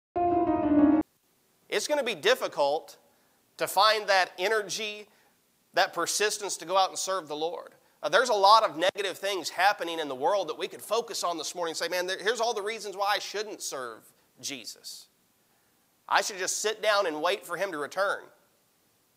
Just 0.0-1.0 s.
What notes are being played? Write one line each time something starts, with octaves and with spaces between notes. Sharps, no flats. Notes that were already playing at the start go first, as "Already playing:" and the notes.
F4
E4
D#4
D4
C#4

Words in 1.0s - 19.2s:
it's going to be difficult to find that energy, that persistence to go out and serve the Lord. Uh, there's a lot of negative things happening in the world that we could focus on this morning and say, man, there, here's all the reasons why I shouldn't serve Jesus. I should just sit down and wait for him to return.